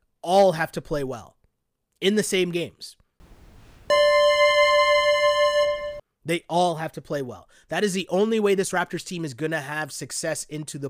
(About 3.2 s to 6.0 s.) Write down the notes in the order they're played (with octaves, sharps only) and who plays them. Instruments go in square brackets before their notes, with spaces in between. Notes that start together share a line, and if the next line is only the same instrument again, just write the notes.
[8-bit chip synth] D5 [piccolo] C6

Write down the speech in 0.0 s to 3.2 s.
all have to play well in the same games.